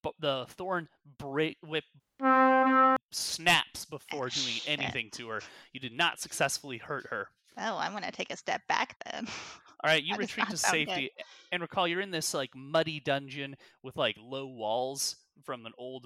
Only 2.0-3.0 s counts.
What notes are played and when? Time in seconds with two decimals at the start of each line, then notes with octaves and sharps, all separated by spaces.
2.22 C4
2.65 C4